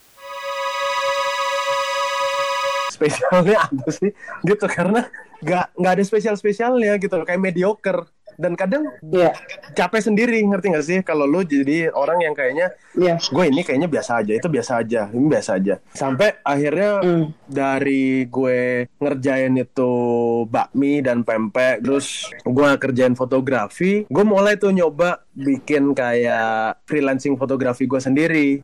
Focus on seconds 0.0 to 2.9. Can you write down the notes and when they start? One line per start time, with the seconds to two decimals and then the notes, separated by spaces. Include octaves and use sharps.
0.15 C#5 B5 D#6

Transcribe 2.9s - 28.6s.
Spesialnya apa sih? Gitu. Karena nggak nggak ada spesial spesialnya gitu. Kayak mediocre dan kadang Iya. capek sendiri ngerti gak sih kalau lu jadi orang yang kayaknya Iya. gue ini kayaknya biasa aja itu biasa aja ini biasa aja sampai akhirnya Hmm. dari gue ngerjain itu bakmi dan pempek terus gue kerjain fotografi gue mulai tuh nyoba bikin kayak freelancing fotografi gue sendiri